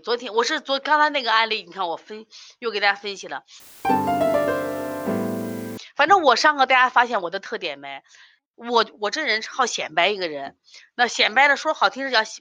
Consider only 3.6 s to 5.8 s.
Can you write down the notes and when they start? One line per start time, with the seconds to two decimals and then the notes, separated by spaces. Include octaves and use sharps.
3.85 G5
3.89 G2 D3 G3 C4 A5
4.07 F5
4.21 E5
4.34 D5
4.48 C5
5.05 A2 G3 B3